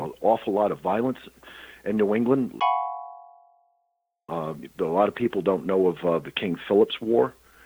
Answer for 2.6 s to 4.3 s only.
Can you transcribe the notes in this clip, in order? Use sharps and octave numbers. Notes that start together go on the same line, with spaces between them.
F5 F#5 G#5 B5 C#6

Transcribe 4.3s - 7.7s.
Uh, a lot of people don't know of uh, the King Philip's War,